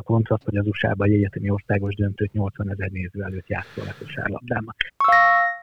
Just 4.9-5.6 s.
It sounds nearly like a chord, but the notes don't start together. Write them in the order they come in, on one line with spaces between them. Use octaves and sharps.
C#6 E6 F5 A#6